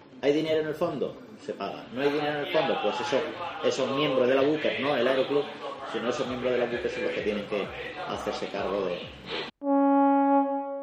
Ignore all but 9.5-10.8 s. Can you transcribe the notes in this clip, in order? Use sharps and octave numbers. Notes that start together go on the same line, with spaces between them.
C#4